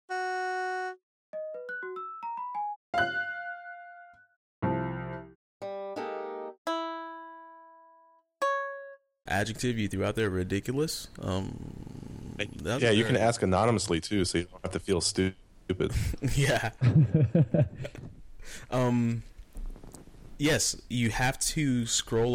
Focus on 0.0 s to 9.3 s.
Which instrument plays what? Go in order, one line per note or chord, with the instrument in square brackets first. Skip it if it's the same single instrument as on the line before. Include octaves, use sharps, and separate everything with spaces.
[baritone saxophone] F#4
[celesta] D#5
B4
F#6
F#4
E6
A#5
B5
G#5
[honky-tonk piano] F5 F#6
[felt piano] C2 F3
[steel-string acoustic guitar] G3
G#3 A#3 D#4 G4 A4
[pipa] E4
C#5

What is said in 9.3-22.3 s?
adjective you threw out there, ridiculous. Um, that's yeah, you can ask anonymously too, so you don't have to feel stupid. yeah. um yes, you have to scroll